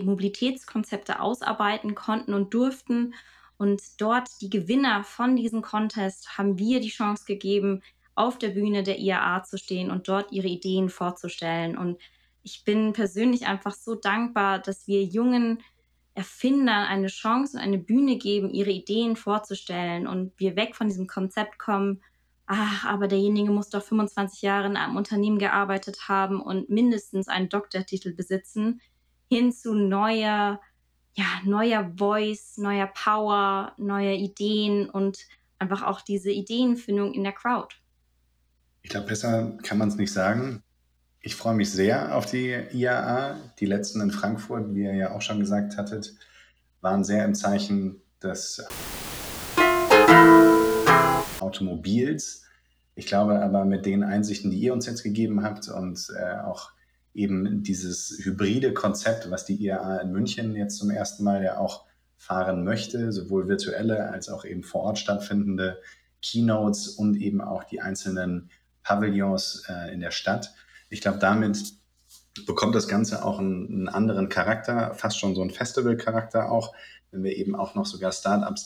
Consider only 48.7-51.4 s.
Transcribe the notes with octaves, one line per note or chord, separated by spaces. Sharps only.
F4 E5
G#2 G#4 A4 C5 G#5 A#5
E3 A3 A#3 E4
C3 E3 C4 G#4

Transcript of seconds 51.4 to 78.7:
Automobils. Ich glaube aber mit den Einsichten, die ihr uns jetzt gegeben habt und äh, auch eben dieses hybride Konzept, was die IAA in München jetzt zum ersten Mal ja auch fahren möchte, sowohl virtuelle als auch eben vor Ort stattfindende Keynotes und eben auch die einzelnen Pavillons äh, in der Stadt. Ich glaube, damit bekommt das Ganze auch einen, einen anderen Charakter, fast schon so einen Festival-Charakter auch, wenn wir eben auch noch sogar Startups